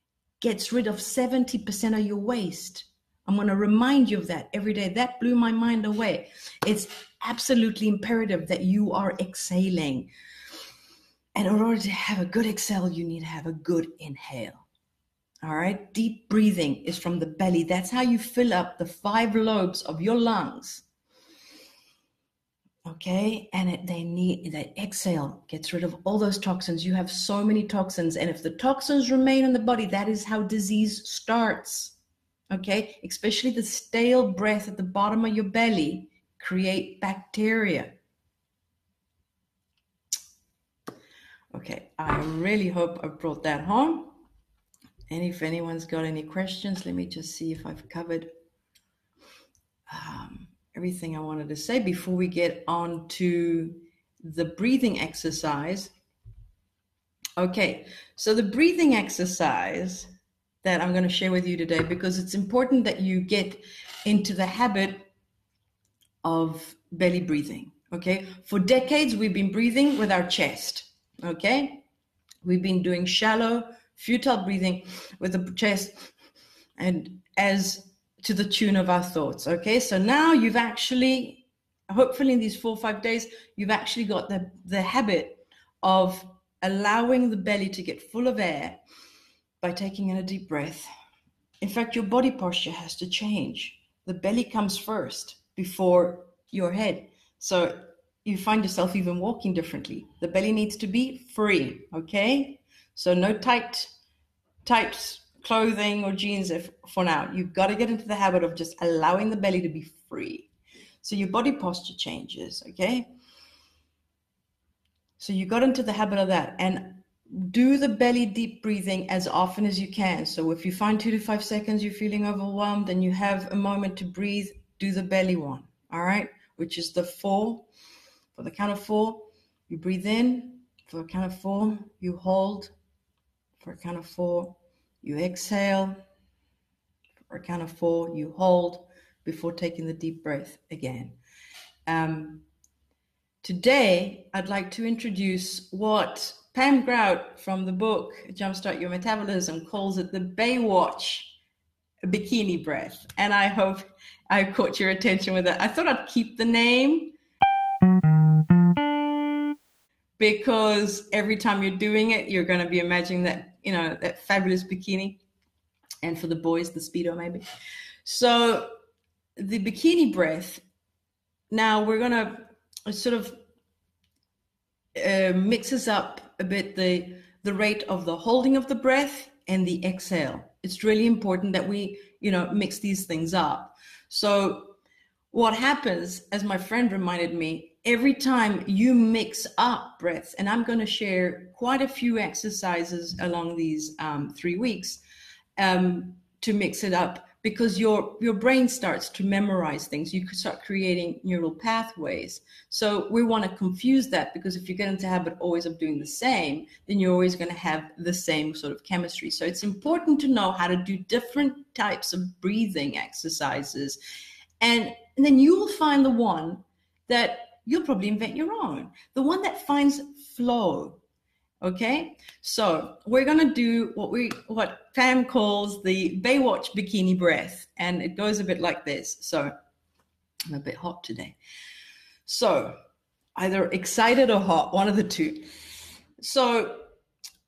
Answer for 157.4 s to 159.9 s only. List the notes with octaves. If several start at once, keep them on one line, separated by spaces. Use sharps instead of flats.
G5
F#3
D#3
F3
D4